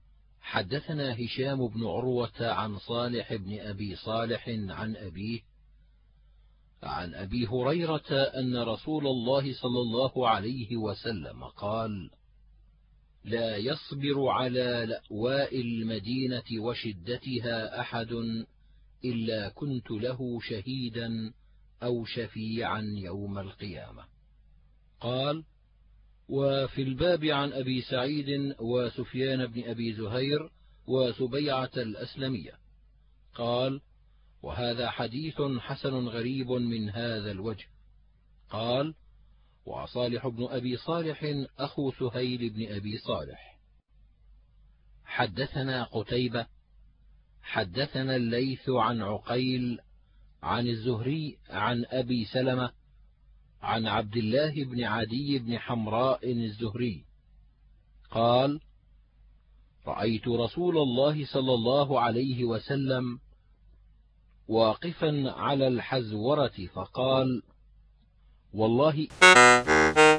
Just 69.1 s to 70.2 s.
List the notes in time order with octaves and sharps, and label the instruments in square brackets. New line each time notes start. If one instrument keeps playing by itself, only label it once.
[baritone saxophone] F#3
B2
D#2
D#3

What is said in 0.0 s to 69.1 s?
حدثنا هشام بن عروة عن صالح بن أبي صالح عن أبيه عن أبي هريرة أن رسول الله صلى الله عليه وسلم قال لا يصبر على لأواء المدينة وشدتها أحد إلا كنت له شهيدا أو شفيعا يوم القيامة. قال وفي الباب عن أبي سعيد وسفيان بن أبي زهير وسبيعة الأسلمية. قال وهذا حديث حسن غريب من هذا الوجه. قال وصالح بن أبي صالح أخو سهيل بن أبي صالح. حدثنا قتيبة حدثنا الليث عن عقيل عن الزهري عن أبي سلمة عن عبد الله بن عدي بن حمراء الزهري قال رأيت رسول الله صلى الله عليه وسلم واقفا على الحزورة فقال والله